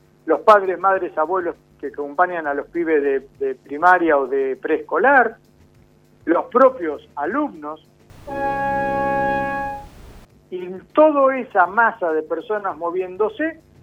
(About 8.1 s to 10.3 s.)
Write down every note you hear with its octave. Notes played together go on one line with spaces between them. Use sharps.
C2 C#4 C#5 G#5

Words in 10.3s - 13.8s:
y toda esa masa de personas moviéndose